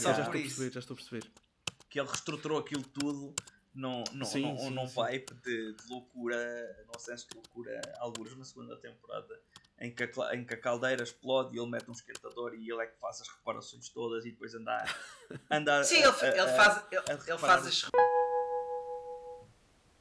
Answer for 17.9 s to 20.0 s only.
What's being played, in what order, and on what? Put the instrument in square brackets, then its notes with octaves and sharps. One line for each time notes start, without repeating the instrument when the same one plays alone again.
[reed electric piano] B4 G#5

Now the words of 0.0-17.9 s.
só já estou a perceber, já estou a perceber. que ele reestruturou aquilo tudo num, num, Sim, num, sim, num sim. vibe de, de loucura, num senso de loucura, alguns na segunda temporada, em que, a, em que a caldeira explode e ele mete um esquentador e ele é que faz as reparações todas e depois anda, a- anda a- Sim, ele, a- ele a- faz, ele, ele faz as,